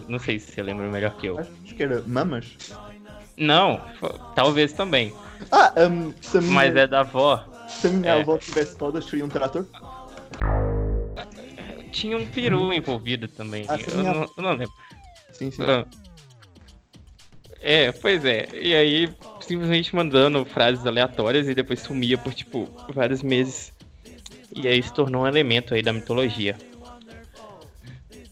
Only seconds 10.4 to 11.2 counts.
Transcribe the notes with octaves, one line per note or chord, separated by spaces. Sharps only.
G#1